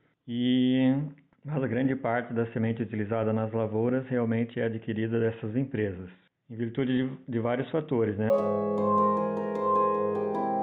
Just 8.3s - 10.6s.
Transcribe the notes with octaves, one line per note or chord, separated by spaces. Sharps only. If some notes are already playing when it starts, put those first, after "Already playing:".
Already playing: E3 G#3 G#4 C#5
G#2 E5
G#2 C5
A#4
E3 G#4
A#4
G#2 C5
G#4
G#2
G4
C3 E4